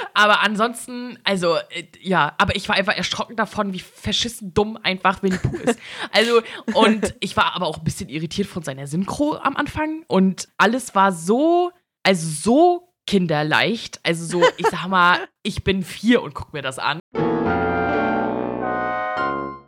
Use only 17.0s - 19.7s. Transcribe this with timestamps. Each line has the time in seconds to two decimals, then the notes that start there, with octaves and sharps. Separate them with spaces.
17.15 B1 E3 A#3 B3 C#4 F#4 A4
17.46 F2 F5 G5 F6
17.89 A3 D4
18.62 C5 D#5 F#5
19.17 C#2 C6 F6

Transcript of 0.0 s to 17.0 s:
aber ansonsten, also, äh, ja, aber ich war einfach erschrocken davon, wie verschissen dumm einfach Winnie Pooh ist. Also, und ich war aber auch ein bisschen irritiert von seiner Synchro am Anfang und alles war so, also so kinderleicht. Also so, ich sag mal, ich bin vier und guck mir das an.